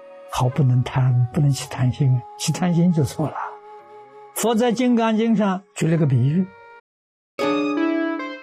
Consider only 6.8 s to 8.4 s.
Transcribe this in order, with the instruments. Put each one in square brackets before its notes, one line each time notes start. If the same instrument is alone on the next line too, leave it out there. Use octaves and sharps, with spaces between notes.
[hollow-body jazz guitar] D4 G#4 C#5 [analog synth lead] D#6
[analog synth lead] E4
C5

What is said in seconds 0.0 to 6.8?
好，不能贪，不能起贪心，起贪心就错了。佛在《金刚经》上举了个比喻，